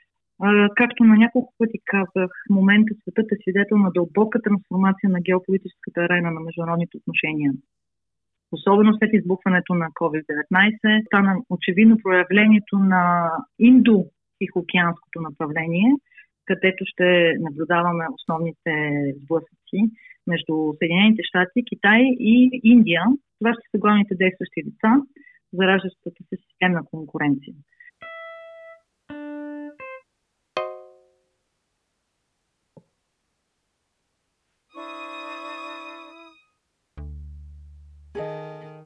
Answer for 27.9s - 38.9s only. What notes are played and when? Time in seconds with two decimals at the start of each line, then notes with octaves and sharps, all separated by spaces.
28.02 E5
29.10 D4
29.80 C5
30.57 F#4 C5 D#5
34.74 D4 E4 C5 C#6 D#6
36.98 D2
38.15 D#3 G#4 A4 D#5